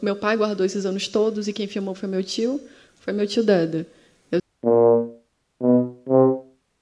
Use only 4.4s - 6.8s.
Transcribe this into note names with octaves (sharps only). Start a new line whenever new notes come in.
A#2
B2
C3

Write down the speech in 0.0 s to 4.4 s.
meu pai guardou esses anos todos e quem filmou foi meu tio, foi meu tio Dada. Eu